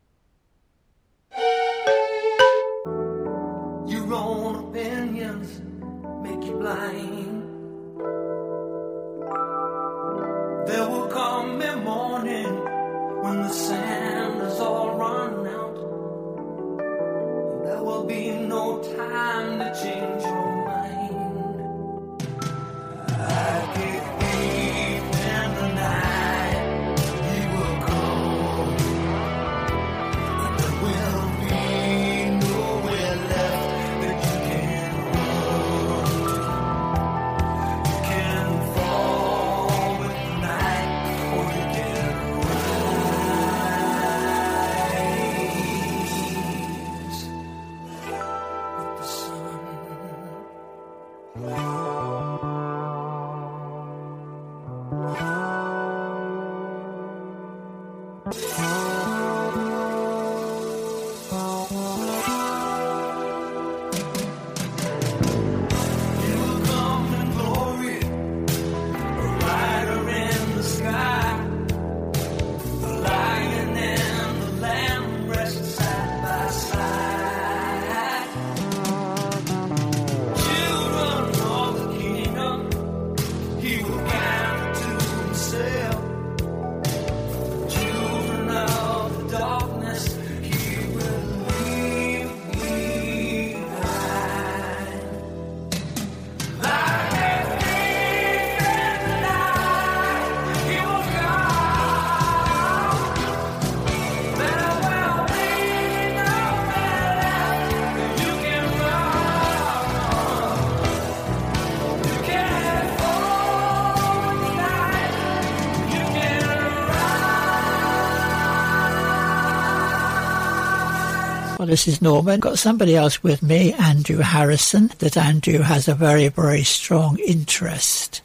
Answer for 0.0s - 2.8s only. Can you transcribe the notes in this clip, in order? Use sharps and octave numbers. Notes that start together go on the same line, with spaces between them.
A#4 F#5 G5
A4 C#5
C5 B5